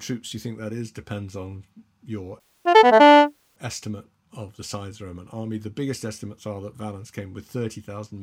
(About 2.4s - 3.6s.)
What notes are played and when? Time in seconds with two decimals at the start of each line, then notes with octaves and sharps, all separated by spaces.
2.66 F4
2.75 A4
2.83 B3
2.91 A3
3.00 D4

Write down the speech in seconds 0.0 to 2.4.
troops do you think that is depends on your